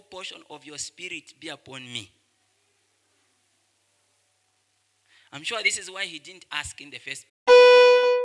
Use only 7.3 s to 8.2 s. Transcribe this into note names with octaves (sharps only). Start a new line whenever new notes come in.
B4